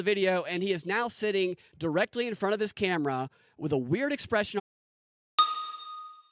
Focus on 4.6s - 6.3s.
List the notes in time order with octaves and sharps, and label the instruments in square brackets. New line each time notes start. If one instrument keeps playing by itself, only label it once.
[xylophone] D#6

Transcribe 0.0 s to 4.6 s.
video. And he is now sitting directly in front of his camera with a weird expression